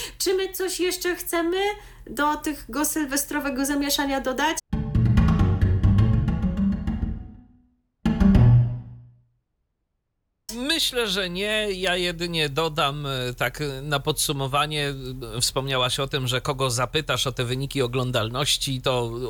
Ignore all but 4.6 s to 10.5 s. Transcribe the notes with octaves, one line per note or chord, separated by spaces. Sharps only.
D3
A2
G2
E2
E2
F#2
F#2
G2
A2
C#3
E3
F#3
G3
A3
B3
B3
A3
G3
B2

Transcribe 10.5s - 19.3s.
Myślę, że nie. Ja jedynie dodam e, tak na podsumowanie. Wspomniałaś o tym, że kogo zapytasz o te wyniki oglądalności, to